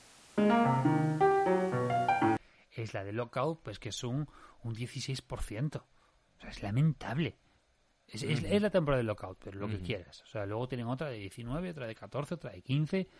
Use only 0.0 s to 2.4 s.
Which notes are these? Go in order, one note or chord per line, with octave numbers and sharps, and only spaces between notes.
G#3
A#3
C3
D#3
G4
F#3
B2
F5
G5
A2